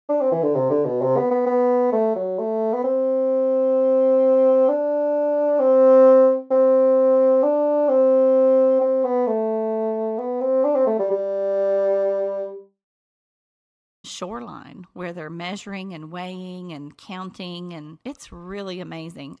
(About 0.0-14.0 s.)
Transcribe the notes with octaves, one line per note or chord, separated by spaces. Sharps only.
D4
C4
E3
D3
C3
D3
B2
C3
B3
B3
B3
A3
F#3
A3
B3
C4
D4
C4
C4
D4
C4
C4
B3
A3
B3
C4
D4
C4
A3
G3
G3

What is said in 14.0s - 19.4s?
shoreline where they're measuring and weighing and counting and it's really amazing.